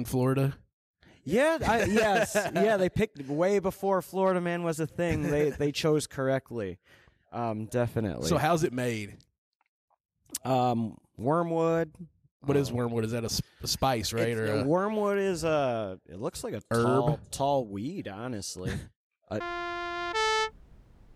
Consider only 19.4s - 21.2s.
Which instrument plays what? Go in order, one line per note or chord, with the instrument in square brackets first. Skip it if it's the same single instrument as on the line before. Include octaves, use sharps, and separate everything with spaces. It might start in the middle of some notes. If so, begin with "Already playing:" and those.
Already playing: [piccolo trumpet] F4
A4